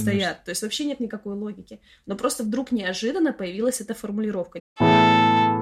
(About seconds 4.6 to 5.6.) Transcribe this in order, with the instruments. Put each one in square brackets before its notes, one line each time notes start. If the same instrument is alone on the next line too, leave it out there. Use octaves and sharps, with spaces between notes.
[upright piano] A2 E3 B3 E4 G#4 [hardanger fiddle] A4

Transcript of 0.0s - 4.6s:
стоят. То есть вообще нет никакой логики. Но просто вдруг неожиданно появилась эта формулировка.